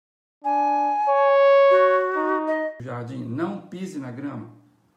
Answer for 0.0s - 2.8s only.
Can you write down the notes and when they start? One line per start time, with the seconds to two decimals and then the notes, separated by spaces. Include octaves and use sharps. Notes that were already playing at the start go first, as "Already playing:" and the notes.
0.45 D4 G#5
1.08 C#5
1.71 F#4
2.16 D#4
2.47 D#5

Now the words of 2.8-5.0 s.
jardim? Não pise na grama.